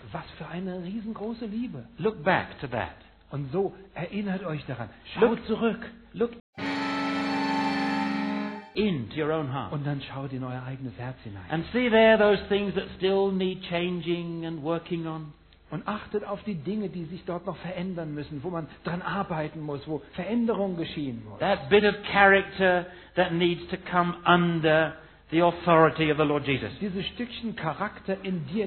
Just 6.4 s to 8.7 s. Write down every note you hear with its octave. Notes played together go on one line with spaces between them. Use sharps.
F#2 G#3 A4 G5 A5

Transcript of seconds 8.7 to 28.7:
into your own heart. und dann schaut in euer eigenes Herz hinein. And see there those things that still need changing and working on. Und achtet auf die Dinge, die sich dort noch verändern müssen, wo man dran arbeiten muss, wo Veränderung geschehen muss. That bit of character that needs to come under the authority of the Lord Jesus. Dieses Stückchen Charakter in dir,